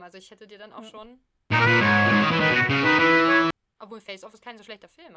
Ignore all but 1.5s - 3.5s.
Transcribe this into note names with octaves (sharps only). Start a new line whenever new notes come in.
A#2 D#4
A#4
A#2 B4
G#2 C#5
A#2
G#2
D#3
E3
D#3 B4
B2
F#4
C#3
D#3 B4
E3 B4
C#5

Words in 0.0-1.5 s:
Also ich hätte dir dann auch Ja. schon.